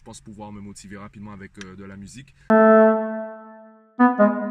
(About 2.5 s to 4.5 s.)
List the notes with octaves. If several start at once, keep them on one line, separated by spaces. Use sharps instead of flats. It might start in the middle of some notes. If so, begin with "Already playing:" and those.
Already playing: A3
B3
G#3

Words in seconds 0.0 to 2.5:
Je pense pouvoir me motiver rapidement avec euh, de la musique.